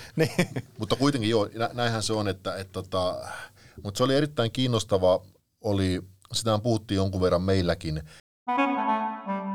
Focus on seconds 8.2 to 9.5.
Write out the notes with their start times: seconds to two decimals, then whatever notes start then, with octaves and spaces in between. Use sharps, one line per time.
8.48 B3
8.57 C#4
8.67 B3
8.77 A3
8.87 A3
9.27 G3